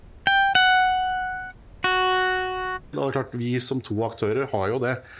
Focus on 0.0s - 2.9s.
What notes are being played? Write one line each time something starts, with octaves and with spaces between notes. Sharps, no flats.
G5
F#5
F#4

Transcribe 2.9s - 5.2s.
og det er klart Vi som to aktører har jo det